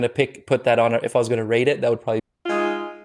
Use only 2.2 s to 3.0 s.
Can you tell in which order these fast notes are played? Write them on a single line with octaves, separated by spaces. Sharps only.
F4 G#3 D#4